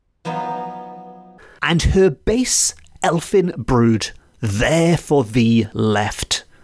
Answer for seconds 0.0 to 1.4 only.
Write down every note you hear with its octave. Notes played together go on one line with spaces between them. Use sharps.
F3 F#3 B3 D#4 F4